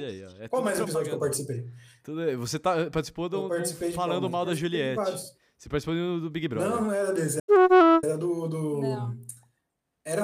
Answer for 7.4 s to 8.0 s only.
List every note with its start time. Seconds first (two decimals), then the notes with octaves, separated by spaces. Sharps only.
7.49 G#4
7.56 F#4
7.70 F#4
7.81 E4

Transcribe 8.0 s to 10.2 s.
era do. do... Não. Era